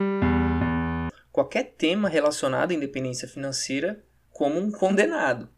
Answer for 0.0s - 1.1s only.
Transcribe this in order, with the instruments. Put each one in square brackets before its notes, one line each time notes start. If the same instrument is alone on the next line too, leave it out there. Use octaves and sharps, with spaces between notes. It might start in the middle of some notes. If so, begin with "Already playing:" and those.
Already playing: [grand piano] G3
E2
E2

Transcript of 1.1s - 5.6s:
qualquer tema relacionado à independência financeira como um condenado.